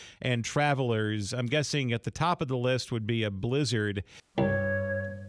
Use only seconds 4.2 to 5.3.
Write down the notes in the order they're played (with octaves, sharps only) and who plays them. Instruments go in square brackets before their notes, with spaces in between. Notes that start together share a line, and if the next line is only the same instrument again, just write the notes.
[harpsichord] C2 [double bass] G2 [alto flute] C#5